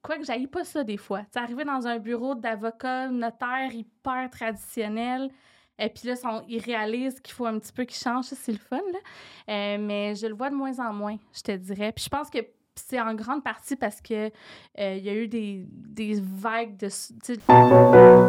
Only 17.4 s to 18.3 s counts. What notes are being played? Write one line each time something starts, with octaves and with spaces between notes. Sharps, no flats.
B2 A5
B2 C#5
F#3 B4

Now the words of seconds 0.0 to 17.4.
Quoique j'aille pas ça des fois. Tu arriver dans un bureau d'avocat, notaire hyper traditionnel, et puis là, sont, ils réalisent qu'il faut un petit peu qu'ils changent. C'est le fun, là. Euh, mais je le vois de moins en moins, je te dirais. Puis je pense que c'est en grande partie parce que euh, il y a eu des, des vagues de...